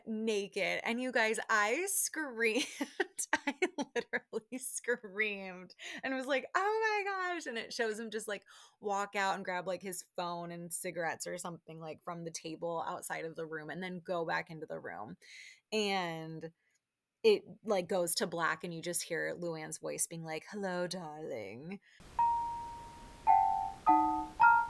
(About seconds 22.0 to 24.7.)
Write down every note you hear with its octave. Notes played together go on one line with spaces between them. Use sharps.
A#5
F#5 G5 A5
D#4 F#5 A5 D#6
A5 A#5 F6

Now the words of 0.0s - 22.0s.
naked. And you guys, I screamed. I literally screamed and was like, oh my gosh. And it shows him just like walk out and grab like his phone and cigarettes or something like from the table outside of the room and then go back into the room. And it like goes to black and you just hear Luann's voice being like, hello, darling.